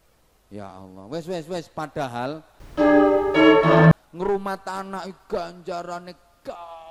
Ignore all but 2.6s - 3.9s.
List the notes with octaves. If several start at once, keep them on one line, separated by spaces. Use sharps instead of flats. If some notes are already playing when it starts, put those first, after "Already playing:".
D4 G4 G#4
D#4 A4 C#5
D#2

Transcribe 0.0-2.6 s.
Ya Allah. Wes wes wes padahal